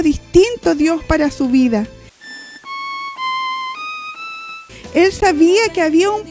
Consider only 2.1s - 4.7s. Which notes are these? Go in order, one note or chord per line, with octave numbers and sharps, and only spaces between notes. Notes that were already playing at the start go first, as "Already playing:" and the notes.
A6
C#6
C6
D#6
E6